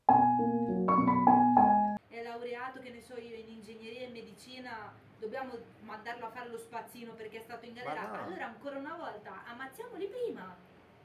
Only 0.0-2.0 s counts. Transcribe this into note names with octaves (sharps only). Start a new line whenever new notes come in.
B2 G#5
A#3
F#3
C#6
B2
B5
B3 G#5
G#3 G#5